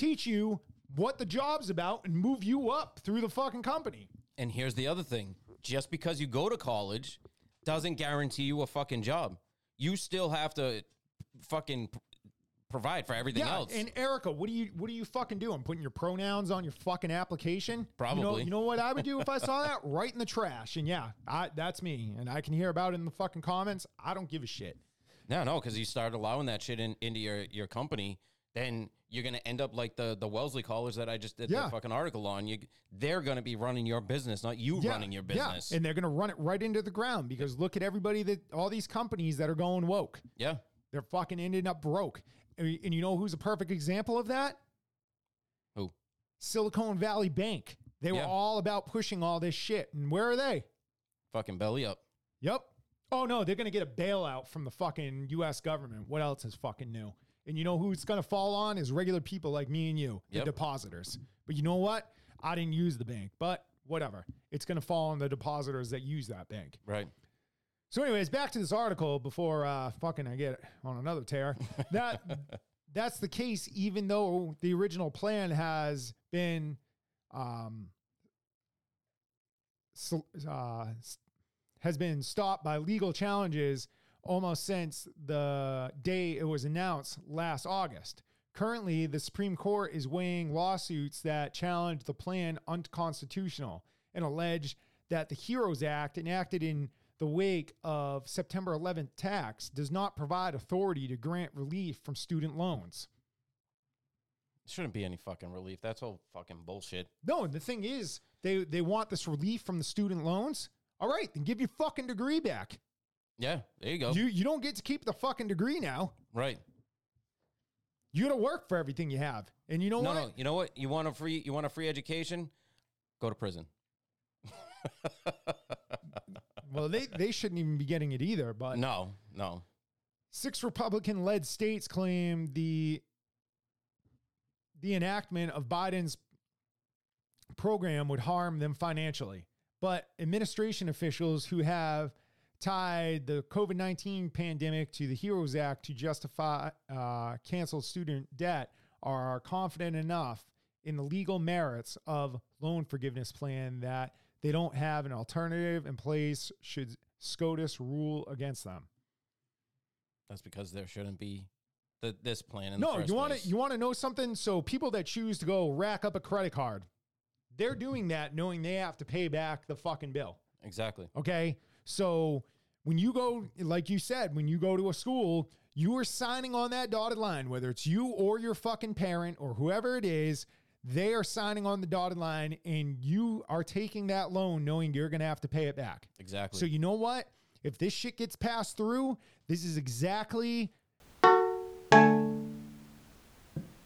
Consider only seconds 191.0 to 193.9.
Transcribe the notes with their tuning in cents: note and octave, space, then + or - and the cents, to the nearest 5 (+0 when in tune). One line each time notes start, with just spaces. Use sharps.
F#4 +0 A4 +45
D3 +0 A3 +0 G#5 +0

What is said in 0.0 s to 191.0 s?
teach you what the job's about and move you up through the fucking company. And here's the other thing: just because you go to college doesn't guarantee you a fucking job. You still have to fucking provide for everything Yeah, else. and Erica, what do you what are you fucking doing? Putting your pronouns on your fucking application? You know, Probably. you know what I would do if I saw that? Right in the trash. And yeah, I, that's me. And I can hear about it in the fucking comments. I don't give a shit. No, no, because you start allowing that shit in, into your, your company, then you're gonna end up like the the Wellesley College that I just did Yeah. the fucking article on. You, they're gonna be running your business, not you Yeah, running your business. yeah. And they're going to run it right into the ground because look at everybody that all these companies that are going woke. yeah, They're fucking ending up broke. And, you know who's a perfect example of that? who? Silicon Valley Bank. They were Yeah. all about pushing all this shit. And where are they? Fucking belly up. Yep. Oh no, they're gonna get a bailout from the fucking US government. What else is fucking new? And you know who it's gonna fall on is regular people like me and you, the Yep. depositors. But you know what? I didn't use the bank, but whatever. It's gonna fall on the depositors that use that bank. Right. So, anyways, back to this article before uh, fucking I get on another tear. That that's the case, even though the original plan has been um, so, uh, has been stopped by legal challenges almost since the day it was announced last August. Currently, the Supreme Court is weighing lawsuits that challenge the plan unconstitutional and allege that the HEROES Act, enacted in the wake of September 11th tax, does not provide authority to grant relief from student loans. Shouldn't be any fucking relief. That's all fucking bullshit. No, the thing is, they they want this relief from the student loans. All right, then give your fucking degree back. Yeah, there you go. You you don't get to keep the fucking degree now. right. You got to work for everything you have. And you know No, what? no. You know what? You want a free you want a free education? Go to prison. Well, they they shouldn't even be getting it either. But No, no. six Republican-led states claim the the enactment of Biden's program would harm them financially. But administration officials who have tied the COVID 19 pandemic to the HEROES Act to justify uh, canceled student debt are confident enough in the legal merits of loan forgiveness plan that they don't have an alternative in place should SCOTUS rule against them. That's because there shouldn't be the, this plan in the No, first you want to you want to know something? So people that choose to go rack up a credit card, they're doing that knowing they have to pay back the fucking bill. exactly. Okay. So when you go, like you said, when you go to a school, you are signing on that dotted line, whether it's you or your fucking parent or whoever it is, they are signing on the dotted line and you are taking that loan knowing you're going to have to pay it back. Exactly. So you know what? If this shit gets passed through, this is exactly